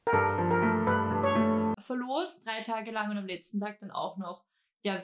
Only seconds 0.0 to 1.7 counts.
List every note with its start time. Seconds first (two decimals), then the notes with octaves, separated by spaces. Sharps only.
0.07 A#4
0.13 G2 A4
0.38 F3
0.51 A#4
0.62 A3
0.87 G2 B4
1.11 G2
1.23 C#5
1.35 A3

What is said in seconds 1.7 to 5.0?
verlost, drei Tage lang und am letzten Tag dann auch noch der